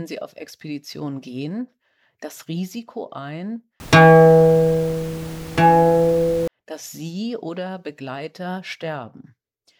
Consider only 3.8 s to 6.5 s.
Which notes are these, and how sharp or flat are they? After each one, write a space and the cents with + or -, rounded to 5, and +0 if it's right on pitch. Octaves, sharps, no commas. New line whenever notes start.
E3 -30
E3 +20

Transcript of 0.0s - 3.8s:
Sie auf Expedition gehen, das Risiko ein,